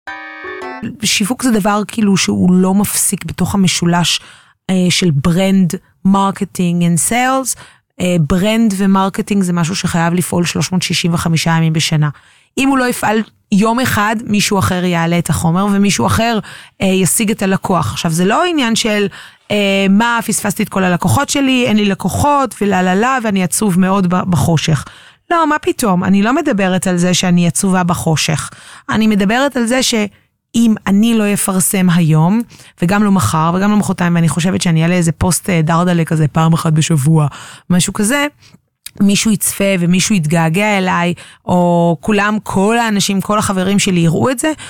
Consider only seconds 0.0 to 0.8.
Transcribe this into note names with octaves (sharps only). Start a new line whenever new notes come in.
D#4 C#5 D5 G5 B5 G6 A6
F#4 G#4 A6
A3 B3 C4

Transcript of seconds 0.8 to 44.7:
ושיווק זה דבר כאילו שהוא לא מפסיק בתוך המשולש אה, של brand, marketing ו sales, brand ו marketing זה משהו שחייב לפעול 365 ימים בשנה. אם הוא לא יפעל יום אחד, מישהו אחר יעלה את החומר ומישהו אחר אה, ישיג את הלקוח. עכשיו, זה לא עניין של אה, מה, פספסתי את כל הלקוחות שלי, אין לי לקוחות ולה לה לה ואני עצוב מאוד בחושך. לא, מה פתאום, אני לא מדברת על זה שאני עצובה בחושך. אני מדברת על זה ש... אם אני לא אפרסם היום, וגם לא מחר, וגם לא מחרתיים, ואני חושבת שאני אעלה איזה פוסט אה, דרדלה כזה פעם אחת בשבוע, משהו כזה, מישהו יצפה ומישהו יתגעגע אליי, או כולם, כל האנשים, כל החברים שלי יראו את זה,